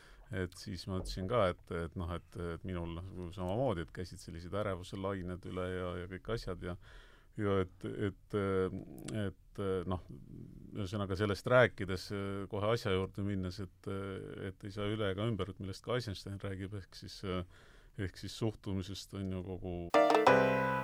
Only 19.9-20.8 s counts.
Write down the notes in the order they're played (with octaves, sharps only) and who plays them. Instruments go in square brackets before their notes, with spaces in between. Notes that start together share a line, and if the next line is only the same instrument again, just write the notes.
[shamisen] D#3 [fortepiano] D5 E5 F5
[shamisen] D#3 A3
[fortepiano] C2 C4 B4 [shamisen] G3 G#3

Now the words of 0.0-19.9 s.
et siis ma ütlesin ka, et, et noh, et, et minul samamoodi, et käisid sellised ärevuse lained üle ja, ja kõik asjad ja ja et, et, et noh, ühesõnaga sellest rääkides, kohe asja juurde minnes, et, et ei saa üle ega ümber, et millest ka Eisenstein räägib, ehk siis äh, ehk siis suhtumisest on ju kogu